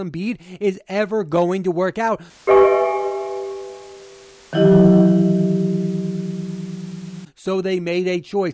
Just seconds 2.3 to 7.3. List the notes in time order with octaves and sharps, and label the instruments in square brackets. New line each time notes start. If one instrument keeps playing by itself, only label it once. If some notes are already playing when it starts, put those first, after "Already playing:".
[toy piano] G4 B4 D#5 E5 G#5 C#6
[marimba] D#3 E3 F#3 E4 G4 D#5